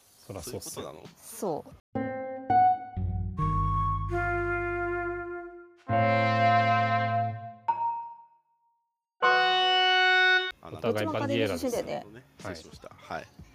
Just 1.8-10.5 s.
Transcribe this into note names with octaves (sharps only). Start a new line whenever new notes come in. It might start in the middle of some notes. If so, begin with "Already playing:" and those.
C4
F#5
A1 F#2
G1 D#3 C#6
F4
A2 C4 C#5 F5
A#5
F#4 B4 F#5 C6 D#6